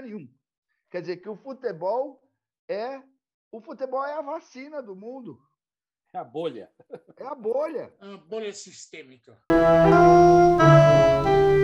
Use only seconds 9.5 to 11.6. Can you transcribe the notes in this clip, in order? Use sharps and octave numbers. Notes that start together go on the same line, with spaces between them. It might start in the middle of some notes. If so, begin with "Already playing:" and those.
Already playing: E3 E4
G4
F4
D3 E4
C#3
D3 G4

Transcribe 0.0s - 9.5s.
nenhum. Quer dizer que o futebol é o futebol é a vacina do mundo. É a bolha. É a bolha. É a bolha sistêmica.